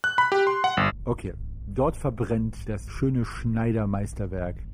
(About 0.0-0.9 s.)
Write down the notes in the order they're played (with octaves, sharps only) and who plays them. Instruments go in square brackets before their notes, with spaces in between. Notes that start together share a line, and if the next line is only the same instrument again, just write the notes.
[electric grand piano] F#6
B5
G4
C6
F#5
G1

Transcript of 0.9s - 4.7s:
Okay. Dort verbrennt das schöne Schneidermeisterwerk.